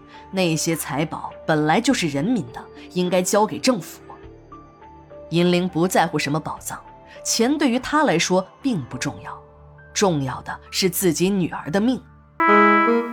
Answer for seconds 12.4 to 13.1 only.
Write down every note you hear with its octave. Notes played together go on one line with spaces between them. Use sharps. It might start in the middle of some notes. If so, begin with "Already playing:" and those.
Already playing: E4
G#3
A#3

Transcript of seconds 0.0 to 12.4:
那些财宝本来就是人民的，应该交给政府。银铃不在乎什么宝藏，钱对于他来说并不重要。重要的是自己女儿的命，